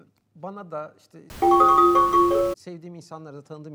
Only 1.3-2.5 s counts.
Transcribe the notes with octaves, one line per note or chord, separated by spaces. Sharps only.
F4 G5
C#6
C5 D#6
C#6
F4 D#6
C5 C#6
F4 C#6
A#4 C#5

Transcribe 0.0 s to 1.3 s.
Bana da işte